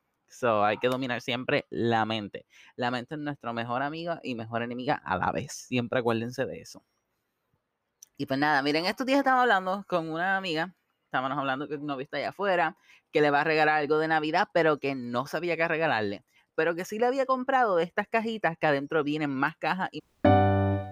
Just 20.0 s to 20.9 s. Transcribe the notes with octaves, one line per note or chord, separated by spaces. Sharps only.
G2 D5 F#5